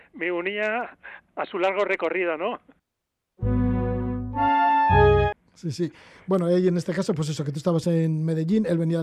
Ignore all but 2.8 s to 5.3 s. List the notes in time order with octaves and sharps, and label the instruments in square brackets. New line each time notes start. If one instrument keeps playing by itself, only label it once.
[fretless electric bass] G#1 [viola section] F#3 B3
[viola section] C#4 F5 [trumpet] A5
[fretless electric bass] C2 F#2 [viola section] G#4 D#5 G#5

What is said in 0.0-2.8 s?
me unía a su largo recorrido, ¿no?